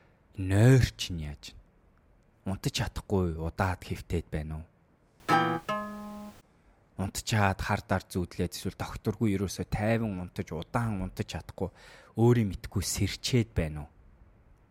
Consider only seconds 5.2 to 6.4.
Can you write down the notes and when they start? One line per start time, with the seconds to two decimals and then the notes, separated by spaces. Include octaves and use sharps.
5.29 A#2 E3 B3 A4 G5
5.69 G#3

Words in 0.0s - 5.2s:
нойрч нь яаж унтаж чадахгүй удаад хөвтөөд байна уу?